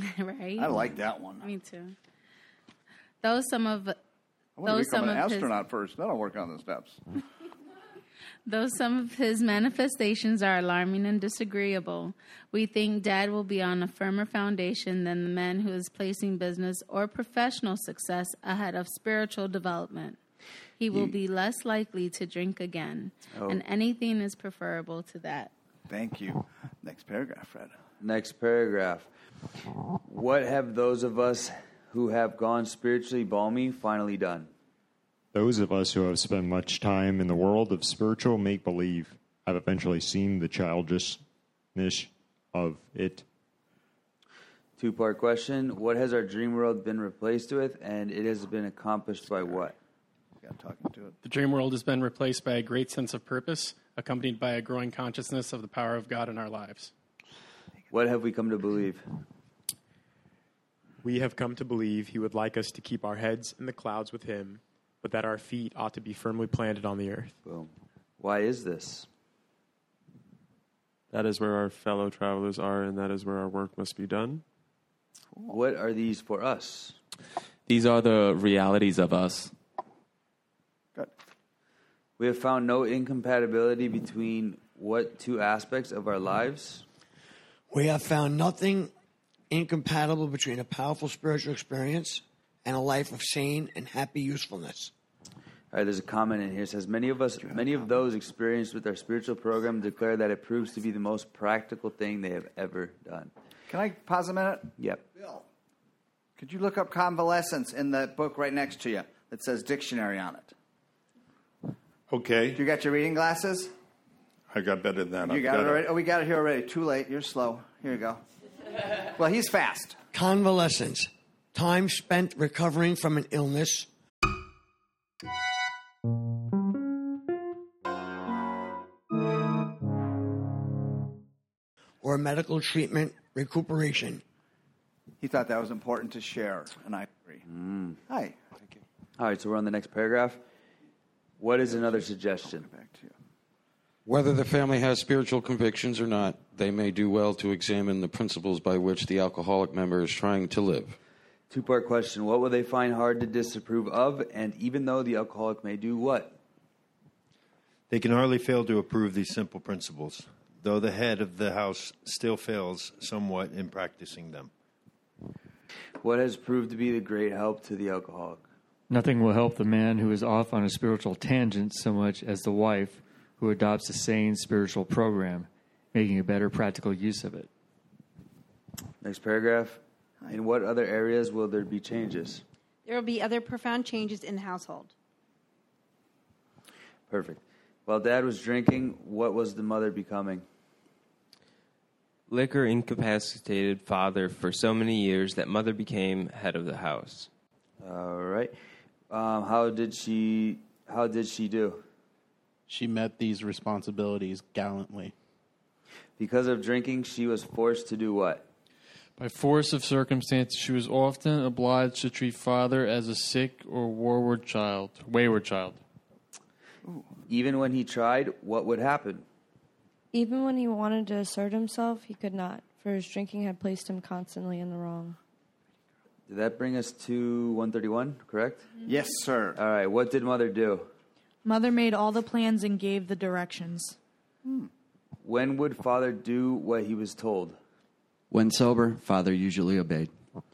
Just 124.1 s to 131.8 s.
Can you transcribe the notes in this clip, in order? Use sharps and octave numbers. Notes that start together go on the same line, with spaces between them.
D#6
F#5 B5
A#2
G3
C#4
F4
F#2 F4 F#4 C5
A#3 B5
D#3 A3 E4 D#6
G#2 C#3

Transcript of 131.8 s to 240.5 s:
or medical treatment, recuperation. He thought that was important to share, and I agree. Mm. Hi. Thank you. All right, so we're on the next paragraph. What is another suggestion? Back to you. Whether the family has spiritual convictions or not, they may do well to examine the principles by which the alcoholic member is trying to live. Two part question. What will they find hard to disapprove of? And even though the alcoholic may do what? They can hardly fail to approve these simple principles, though the head of the house still fails somewhat in practicing them. What has proved to be the great help to the alcoholic? Nothing will help the man who is off on a spiritual tangent so much as the wife who adopts a sane spiritual program, making a better practical use of it. Next paragraph. In what other areas will there be changes? There will be other profound changes in the household. Perfect. While dad was drinking, what was the mother becoming? Liquor incapacitated father for so many years that mother became head of the house. All right. Um, how did she? How did she do? She met these responsibilities gallantly. Because of drinking, she was forced to do what? By force of circumstance, she was often obliged to treat father as a sick or wayward child. Wayward child. Even when he tried, what would happen? Even when he wanted to assert himself, he could not, for his drinking had placed him constantly in the wrong. Did that bring us to 131, correct? Mm-hmm. Yes, sir. All right. What did mother do? Mother made all the plans and gave the directions. Hmm. When would father do what he was told? When sober, father usually obeyed.